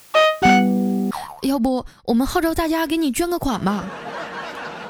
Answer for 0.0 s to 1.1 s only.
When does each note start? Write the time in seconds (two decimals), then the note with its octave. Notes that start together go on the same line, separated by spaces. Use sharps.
0.15 D#5
0.42 G3 B3 E4 G4 F#5